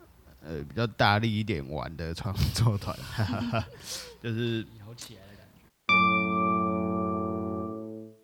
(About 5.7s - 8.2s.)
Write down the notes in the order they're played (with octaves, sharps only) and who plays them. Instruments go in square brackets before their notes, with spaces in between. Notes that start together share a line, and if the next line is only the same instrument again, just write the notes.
[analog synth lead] F#2 [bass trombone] A2 [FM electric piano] D6